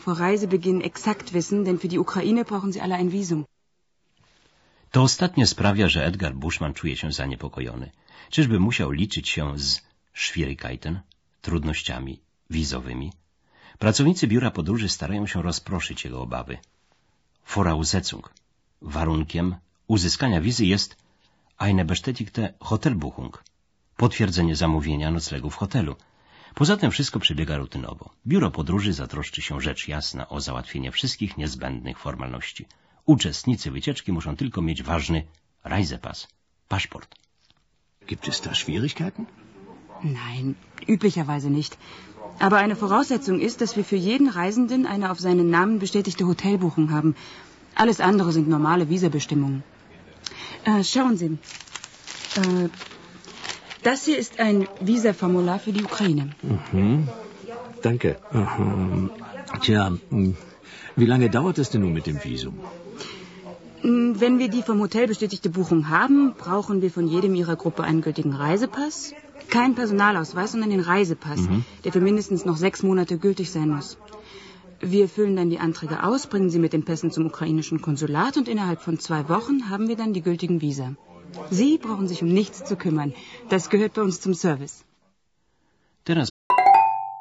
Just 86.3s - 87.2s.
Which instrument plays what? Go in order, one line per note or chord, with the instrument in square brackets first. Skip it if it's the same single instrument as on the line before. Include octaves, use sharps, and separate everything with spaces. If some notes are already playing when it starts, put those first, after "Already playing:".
[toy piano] B5
F#5
G5
A5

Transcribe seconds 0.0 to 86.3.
vor Reisebeginn exakt wissen, denn für die Ukraine brauchen sie alle ein Visum. To ostatnie sprawia, że Edgar Bushman czuje się zaniepokojony. Czyżby musiał liczyć się z Schwierigkeiten, trudnościami wizowymi? Pracownicy biura podróży starają się rozproszyć jego obawy. Voraussetzung. Warunkiem uzyskania wizy jest eine bestätigte Hotelbuchung. Potwierdzenie zamówienia noclegu w hotelu. Poza tym wszystko przebiega rutynowo. Biuro podróży zatroszczy się rzecz jasna o załatwienie wszystkich niezbędnych formalności. Uczestnicy wycieczki muszą tylko mieć ważny Reisepass, paszport. Gibt es da Schwierigkeiten? Nein, üblicherweise nicht. Aber eine Voraussetzung ist, dass wir für jeden Reisenden eine auf seinen Namen bestätigte Hotelbuchung haben. Alles andere sind normale Visabestimmungen. Äh, schauen Sie. Äh, das hier ist ein Visaformular für die Ukraine. Danke. Ähm, Tja, hm, wie lange dauert es denn nun mit dem Visum? Mm, Wenn wir die vom Hotel bestätigte Buchung haben, brauchen wir von jedem Ihrer Gruppe einen gültigen Reisepass. Kein Personalausweis, sondern den Reisepass, der für mindestens noch sechs Monate gültig sein muss. Wir füllen dann die Anträge aus, bringen sie mit den Pässen zum ukrainischen Konsulat und innerhalb von zwei Wochen haben wir dann die gültigen Visa. Sie brauchen sich um nichts zu kümmern. Das gehört bei uns zum Service. Teraz